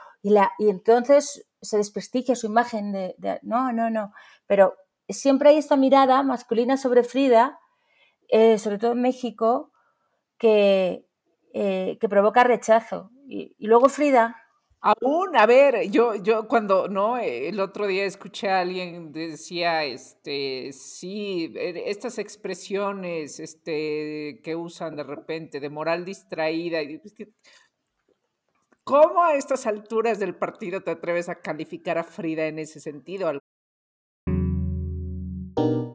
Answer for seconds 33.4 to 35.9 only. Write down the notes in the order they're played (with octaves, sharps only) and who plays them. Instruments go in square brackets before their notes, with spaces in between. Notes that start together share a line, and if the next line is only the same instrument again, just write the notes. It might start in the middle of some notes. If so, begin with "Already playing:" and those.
[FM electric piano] E2 C#3 F#3
B2 B3 D4 D#4 G4 A#4